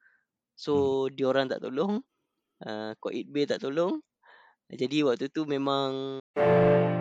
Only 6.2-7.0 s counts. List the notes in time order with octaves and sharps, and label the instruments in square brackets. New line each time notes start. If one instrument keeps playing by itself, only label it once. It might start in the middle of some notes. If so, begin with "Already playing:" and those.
[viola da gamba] G2 B2 F3 [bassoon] D3